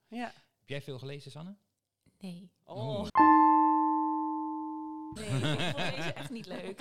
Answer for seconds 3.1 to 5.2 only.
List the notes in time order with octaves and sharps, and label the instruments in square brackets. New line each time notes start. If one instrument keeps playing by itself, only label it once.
[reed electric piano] D#4 A5 C6